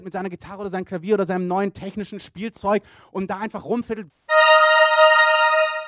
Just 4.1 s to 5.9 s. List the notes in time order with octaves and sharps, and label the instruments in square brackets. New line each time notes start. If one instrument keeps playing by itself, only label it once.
[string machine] D#5 A#5 D#6 F6 A#6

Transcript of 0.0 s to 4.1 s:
mit seiner Gitarre oder seinem Klavier oder seinem neuen technischen Spielzeug und da einfach rumfiddelt,